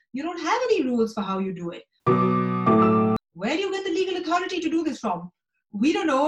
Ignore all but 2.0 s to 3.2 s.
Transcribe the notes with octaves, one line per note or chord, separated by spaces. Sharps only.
B2 F#3 B3 D6
A2 F#3 A3 D6
E6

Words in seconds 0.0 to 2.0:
you don't have any rules for how you do it.